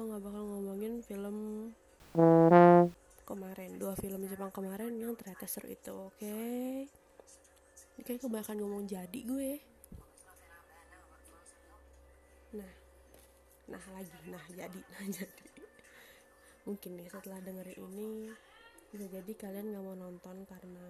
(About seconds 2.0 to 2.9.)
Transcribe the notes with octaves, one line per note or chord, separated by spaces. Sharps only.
E3
F3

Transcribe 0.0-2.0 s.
nggak bakal ngomongin film